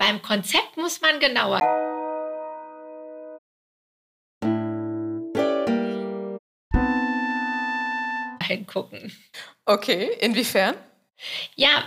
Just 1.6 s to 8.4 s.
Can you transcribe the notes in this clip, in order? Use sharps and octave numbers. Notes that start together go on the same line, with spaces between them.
D#4 B4 D#5 F#5 A5
A2 D4 E4
C#4 G4 A4 B4 D5 E5
G3 A#3
B3 C4 D#4 A5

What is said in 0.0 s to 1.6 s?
Beim Konzept muss man genauer